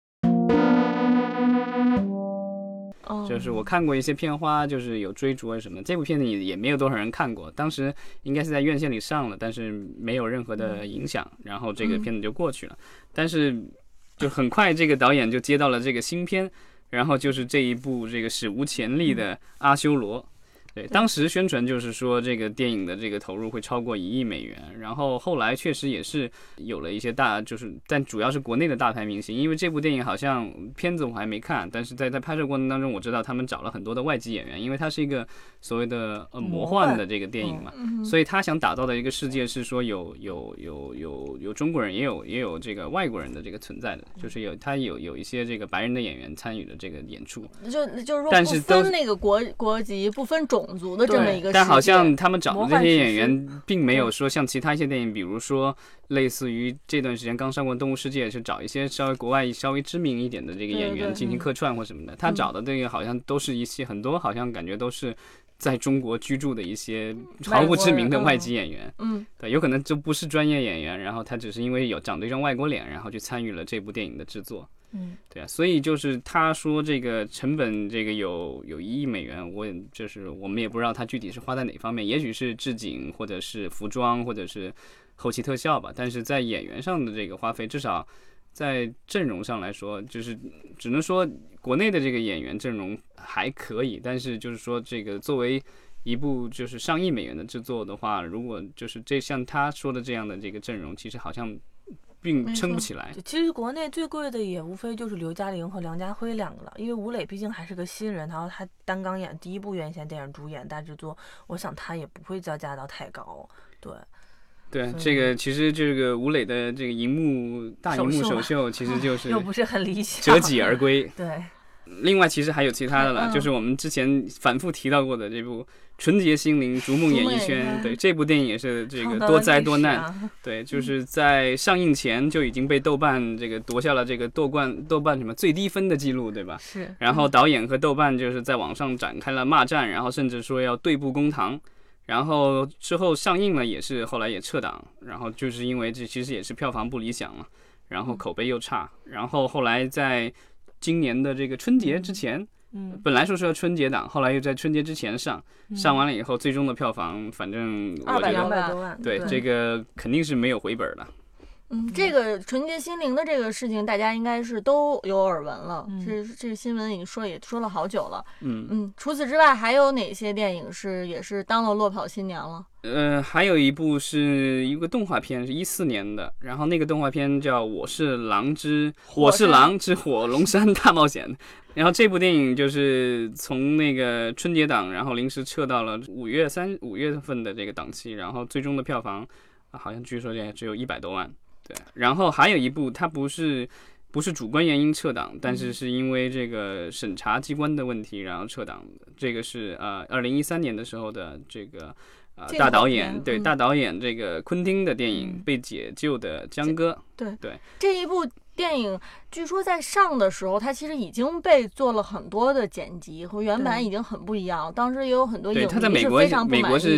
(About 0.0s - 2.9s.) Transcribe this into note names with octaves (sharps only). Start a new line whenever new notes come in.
F3 A#3
B3 D4 A#4
G3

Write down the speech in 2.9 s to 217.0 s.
哦就是我看过一些片花，就是有追逐啊什么。这部片子也也没有多少人看过，当时应该是在院线里上了，但是没有任何的影响，然后这个嗯片子就过去了。但是就很快，这个导演就接到了这个新片，然后就是这一部这个史无前例的《阿修罗》。对，当时宣传就是说这个电影的这个投入会超过一亿美元，然后后来确实也是有了一些大，就是但主要是国内的大牌明星，因为这部电影好像片子我还没看，但是在在拍摄过程当中，我知道他们找了很多的外籍演员，因为它是一个所谓的呃魔魔幻幻的这个电影嘛，嗯所以他想打造的一个世界是说有有有有有中国人，也有也有这个外国人的这个存在的，就是有他有有一些这个白人的演员参与的这个演出，就就是说不但是都分那个国国籍、不分种族的这么一个，但好像他们找的这些演员，并没有说像其他一些电影，比如说类似于这段时间刚上过《动物世界》，是找一些稍微国外稍微知名一点的这个演员进行客串或什么的。他找的这个好像都是一些很多，好像感觉都是在中国居住的一些毫不知名的外籍演员。嗯对，有可能就不是专业演员，然后他只是因为有长着一张外国脸，然后去参与了这部电影的制作。嗯，对啊，所以就是他说这个成本这个有有一亿美元，我也就是我们也不知道他具体是花在哪方面，也许是置景，或者是服装，或者是后期特效吧。但是在演员上的这个花费，至少在阵容上来说，就是只能说国内的这个演员阵容还可以，但是就是说这个作为一部就是上亿美元的制作的话，如果就是这像他说的这样的这个阵容，其实好像并撑不起来。其实国内最贵的也无非就是刘嘉玲和梁家辉两个了，因为吴磊毕竟还是个新人，然后他单刚演第一部院线电影主演大制作，我想他也不会叫价到太高。对，对，这个其实这个吴磊的这个荧幕大荧幕首秀， 其实就是又不是很理想。折戟而归。对，另外，其实还有其他的了，嗯就是我们之前反复提到过的这部《纯洁心灵逐梦演艺圈》。对，这部电影也是这个多灾多难。啊对，就是在上映前就已经被豆瓣这个夺下了这个豆瓣豆瓣什么最低分的记录，对吧？是，然后导演和豆瓣就是在网上展开了骂战，然后甚至说要对簿公堂。然后之后上映了，也是后来也撤档，然后就是因为这其实也是票房不理想嘛。然后口碑又差，然后后来在今年的这个春节之前，嗯，本来说是要春节档，后来又在春节之前上，上完了以后，最终的票房，反正我200觉两得百多万，对这个肯定是没有回本的。嗯，这个纯洁心灵的这个事情，大家应该是都有耳闻了。嗯这这个新闻已经说也说了好久了。嗯嗯，除此之外，还有哪些电影是也是当了落跑新娘了？呃，还有一部是一个动画片，是一四年的，然后那个动画片叫《我是狼之我是狼之火龙山大冒险》，然后这部电影就是从那个春节档，然后临时撤到了五月三五月份的这个档期，然后最终的票房、啊好像据说也只有一百多万。对，然后还有一部，它不是不是主观原因撤档，但是是因为这个审查机关的问题，然后撤档的。这个是呃，二零一三年的时候的这个呃大导片演对嗯大导演这个昆汀的电影嗯《被解救的江歌》。这一部电影据说在上的时候，它其实已经被做了很多的剪辑，和原版已经很不一样了。当时也有很多影对，迷它在美国是非常不美国是。